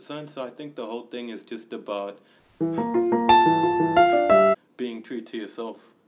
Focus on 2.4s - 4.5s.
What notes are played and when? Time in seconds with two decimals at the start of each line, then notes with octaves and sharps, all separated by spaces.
2.60 E3
2.78 A#3
2.94 F4
3.12 A#3
3.28 F4 A5
3.46 E3
3.63 F4
3.80 E3
3.96 F4 F5
4.13 D4
4.30 G3 E5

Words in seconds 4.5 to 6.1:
being true to yourself.